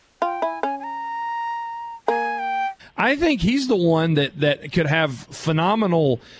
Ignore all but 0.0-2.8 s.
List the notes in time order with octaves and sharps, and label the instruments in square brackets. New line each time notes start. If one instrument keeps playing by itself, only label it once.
[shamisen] F4 [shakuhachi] G5
[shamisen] E4 [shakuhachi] G#5
[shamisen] C#4 [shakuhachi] G#5
[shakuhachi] G#5
A#5
[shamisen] A#3 [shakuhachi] G#5
[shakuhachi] G5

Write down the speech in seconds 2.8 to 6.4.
I think he's the one that, that could have phenomenal